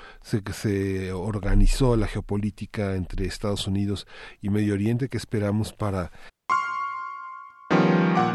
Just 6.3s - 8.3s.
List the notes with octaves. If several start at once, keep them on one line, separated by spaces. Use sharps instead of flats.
C6 C#6 F6
D#3 F3 G3 B3 C#4
A#2 F#5 D6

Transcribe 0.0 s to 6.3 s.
se, organizó la geopolítica entre Estados Unidos y Medio Oriente que esperamos para